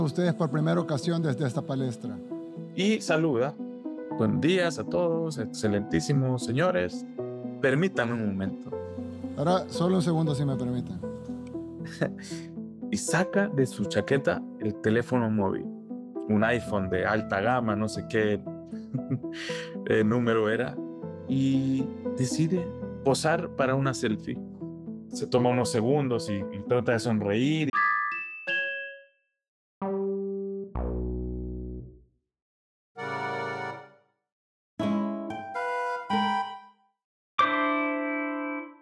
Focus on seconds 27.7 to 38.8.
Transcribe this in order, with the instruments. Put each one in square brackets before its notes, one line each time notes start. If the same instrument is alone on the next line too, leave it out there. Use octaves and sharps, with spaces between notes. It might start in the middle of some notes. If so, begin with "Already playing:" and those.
[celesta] D6 D#6 G#6 A6 B6
E7
C#5 G#6 E7 F7 G7
[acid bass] G3
B1
[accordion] A2 C#3 G3 A#4 D5 F#5
[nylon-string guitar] G#3 C#4 E4
G5
[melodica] B4 F5
[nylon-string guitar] G#3 A#4 [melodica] G5 B5
[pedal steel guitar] D4 E4 C5 D6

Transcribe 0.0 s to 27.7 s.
a ustedes por primera ocasión desde esta palestra. Y saluda. Buen días a todos, excelentísimos señores. Permítanme un momento. Ahora, solo un segundo si me permiten. y saca de su chaqueta el teléfono móvil. Un iPhone de alta gama, no sé qué eh, número era. Y decide posar para una selfie se toma unos segundos y, trata de sonreír